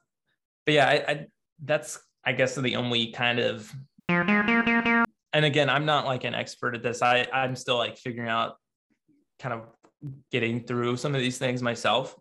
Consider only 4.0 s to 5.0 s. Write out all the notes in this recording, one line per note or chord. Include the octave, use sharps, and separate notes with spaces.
F3
G#3
A#3
A#3
A#3